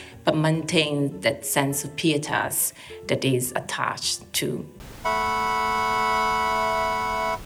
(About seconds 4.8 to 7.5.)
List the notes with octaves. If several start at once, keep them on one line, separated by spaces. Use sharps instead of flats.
A3 E5 F#5 B5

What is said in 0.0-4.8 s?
but maintained that sense of pietas that is attached to.